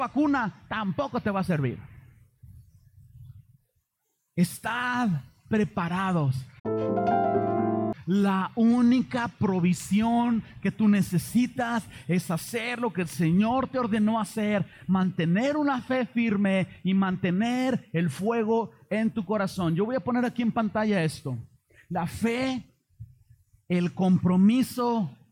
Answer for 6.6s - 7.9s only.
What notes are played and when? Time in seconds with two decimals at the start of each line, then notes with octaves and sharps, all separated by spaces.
6.65 A2 A4
6.81 C5
6.88 G3
6.96 F5
7.07 F5
7.11 G3 G5
7.24 E5
7.34 A2 G4
7.47 F4
7.58 A2